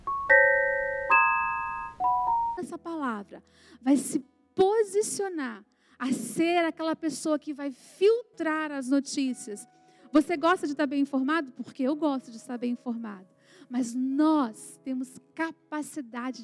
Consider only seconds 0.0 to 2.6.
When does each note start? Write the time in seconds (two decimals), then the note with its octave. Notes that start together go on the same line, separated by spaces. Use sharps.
0.07 C#6
0.29 C5 C#5 A5 G6 A#6 B6
1.10 A#5 C6 D#6 G#6 E7
2.00 F#5 B5
2.27 A#5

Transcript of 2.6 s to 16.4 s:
essa palavra vai se posicionar a ser aquela pessoa que vai filtrar as notícias. Você gosta de estar bem informado? Porque eu gosto de estar bem informado. Mas nós temos capacidade